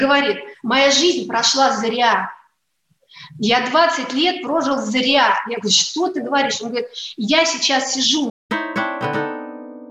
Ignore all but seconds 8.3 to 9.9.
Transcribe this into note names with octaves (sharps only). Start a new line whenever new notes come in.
D#4 E4 C5 C#5
C4 D4 E4 C#5
D3 B3 C4
D4 D#4 A4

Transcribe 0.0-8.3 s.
говорит, моя жизнь прошла зря, я 20 лет прожил зря. Я говорю, что ты говоришь? Он говорит, я сейчас сижу